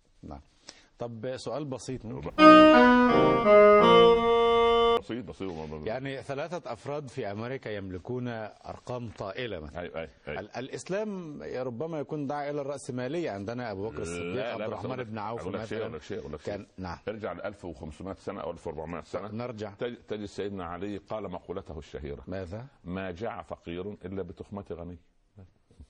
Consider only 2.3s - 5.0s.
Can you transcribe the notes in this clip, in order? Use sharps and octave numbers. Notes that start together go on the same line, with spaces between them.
B2 F#3 D#4
B3
C3 D#3 F#3 A#3
G#3
A#2 F3 A#3
A#3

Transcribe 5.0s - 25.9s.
بسيط بسيط. يعني ثلاثة أفراد في أمريكا يملكون أرقام طائلة مثلا. أي أي أي. ال- الإسلام ربما يكون دعا إلى الرأسمالية عندنا أبو بكر الصديق لا عبد لا الرحمن بن عوف أقول لك شيء أقول لك شيء أقول لك شيء. كان نعم. ارجع ل 1500 سنة أو 1400 سنة. نرجع. تج- تجد سيدنا علي قال مقولته الشهيرة. ماذا؟ ما جاع فقير إلا بتخمة غني.